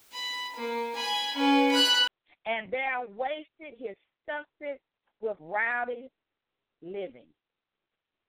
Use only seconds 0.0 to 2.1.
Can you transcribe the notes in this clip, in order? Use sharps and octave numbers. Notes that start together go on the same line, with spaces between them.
B5
A#3
G#5 B5
C#4 B4
B5 F#6